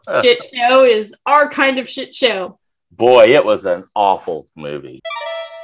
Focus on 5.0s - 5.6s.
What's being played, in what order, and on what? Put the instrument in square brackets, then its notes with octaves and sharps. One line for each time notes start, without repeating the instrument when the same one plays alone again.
[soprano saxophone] E5
D6
A#5
D5
E5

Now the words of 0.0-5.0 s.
shit show is our kind of shit show. Boy, it was an awful movie.